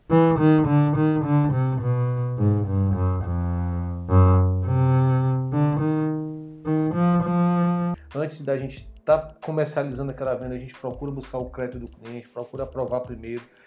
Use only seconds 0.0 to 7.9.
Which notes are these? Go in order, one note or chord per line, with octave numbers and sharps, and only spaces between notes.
E3
D#3
D3
D#3
D3
C3
B2
G#2
G2
F#2
F2
F#2
C3
D3
D#3
D#3
F3
F3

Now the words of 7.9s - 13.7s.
antes da gente estar tá comercializando aquela venda, a gente procura buscar o crédito do cliente, procura aprovar primeiro